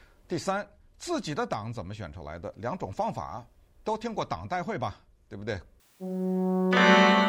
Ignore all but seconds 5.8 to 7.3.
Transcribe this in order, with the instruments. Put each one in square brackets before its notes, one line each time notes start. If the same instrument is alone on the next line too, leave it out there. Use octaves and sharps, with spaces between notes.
[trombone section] F#3
[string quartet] G3 F#4 [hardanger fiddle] A3 D5 [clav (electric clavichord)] B3 C4